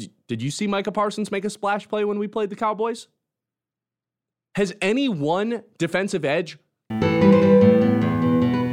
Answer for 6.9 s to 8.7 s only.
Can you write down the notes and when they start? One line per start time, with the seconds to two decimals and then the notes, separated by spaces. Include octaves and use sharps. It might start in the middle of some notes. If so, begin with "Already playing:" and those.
Already playing: A2
7.02 E3 A4
7.21 G3 B4
7.32 C5
7.42 G3 B4
7.61 A2
7.81 B3
8.01 E2
8.22 B2
8.42 B2
8.54 B4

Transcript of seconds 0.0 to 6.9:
did you see Micah Parsons make a splash play when we played the Cowboys? Has any one defensive edge